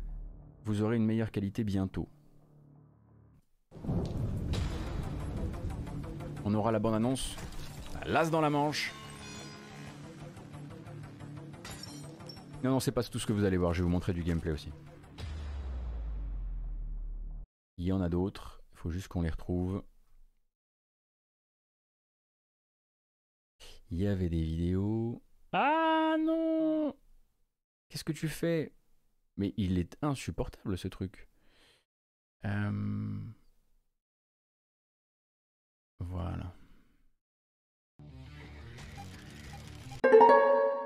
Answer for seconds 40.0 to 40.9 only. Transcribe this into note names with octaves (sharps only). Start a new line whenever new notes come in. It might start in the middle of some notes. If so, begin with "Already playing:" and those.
C5
A4
A#5
C#5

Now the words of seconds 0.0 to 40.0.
vous aurez une meilleure qualité bientôt. On aura la bande-annonce, l'as dans la manche. Non, non, c'est pas tout ce que vous allez voir, je vais vous montrer du gameplay aussi. Il y en a d'autres, il faut juste qu'on les retrouve. Il y avait des vidéos. Ah non Qu'est-ce que tu fais? Mais il est insupportable ce truc. Euh, Voilà.